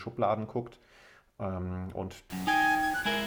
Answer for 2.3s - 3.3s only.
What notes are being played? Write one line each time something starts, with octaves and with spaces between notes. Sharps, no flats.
F#2
D#4 G5 G#5
G#6
F#6
G#3 E4 A#4 G#5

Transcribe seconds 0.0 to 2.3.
Schubladen guckt. Ähm, und